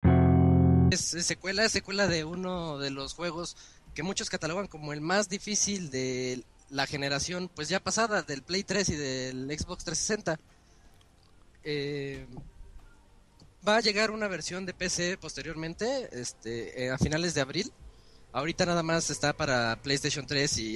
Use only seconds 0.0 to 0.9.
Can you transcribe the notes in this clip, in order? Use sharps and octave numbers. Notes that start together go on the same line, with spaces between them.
F2 C3 F#4 E5